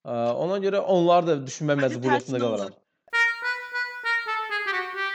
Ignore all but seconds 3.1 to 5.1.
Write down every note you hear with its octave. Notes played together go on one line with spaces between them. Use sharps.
A#4
B4
B4
A#4
A4
G#4
G4
F#4
G4